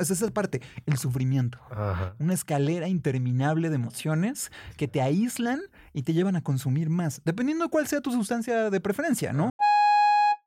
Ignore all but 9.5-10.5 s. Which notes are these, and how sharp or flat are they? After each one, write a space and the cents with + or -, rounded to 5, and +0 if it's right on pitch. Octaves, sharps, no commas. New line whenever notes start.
G#5 +0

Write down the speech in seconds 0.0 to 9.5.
Esa es esa parte, el sufrimiento. Ajá. Una escalera interminable de emociones que te aíslan y te llevan a consumir más, dependiendo de cuál sea tu sustancia de preferencia, ¿no?